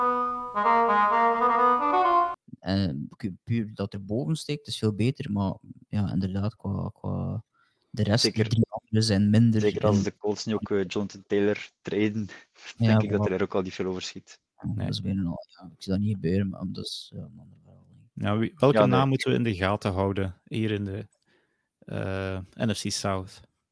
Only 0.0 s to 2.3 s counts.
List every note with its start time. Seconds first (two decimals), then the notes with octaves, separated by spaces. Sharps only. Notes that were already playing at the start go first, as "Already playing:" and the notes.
Already playing: B3
0.55 G#3
0.64 A#3
0.88 G#3
1.11 A#3
1.34 A#3
1.41 B3
1.49 A#3
1.57 B3
1.80 D4
1.93 F#4
2.04 F4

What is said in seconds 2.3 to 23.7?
Pu- puur dat er boven steekt is veel beter, maar ja, inderdaad, qua, qua de rest, Zeker. de drie anderen zijn minder. Zeker als de Colts nu ook eh, Jonathan Taylor traden, Ja, denk ik dat er ook al niet veel over schiet. Dat is bijna al, ja, ik zie dat niet gebeuren, maar dat is ja, een ander verhaal. Ja, welke Ja, nee. naam moeten we in de gaten houden hier in de eh, NFC South?